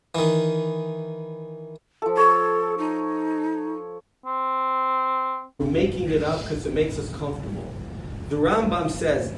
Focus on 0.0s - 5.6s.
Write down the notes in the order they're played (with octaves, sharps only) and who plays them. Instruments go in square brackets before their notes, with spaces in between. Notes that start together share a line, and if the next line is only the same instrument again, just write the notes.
[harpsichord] D#3 E3
[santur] F3 A4
[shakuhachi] A4 [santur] C#5
[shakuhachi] D#4
[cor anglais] C4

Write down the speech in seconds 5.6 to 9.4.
making it up because it makes us comfortable. The Rambam says,